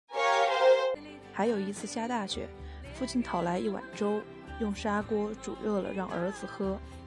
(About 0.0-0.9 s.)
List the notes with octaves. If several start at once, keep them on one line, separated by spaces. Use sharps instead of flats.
G4 A#4 C#5 F5 G#5
C5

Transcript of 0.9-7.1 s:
还有一次下大雪，父亲讨来一碗粥。用砂锅煮热了，让儿子喝。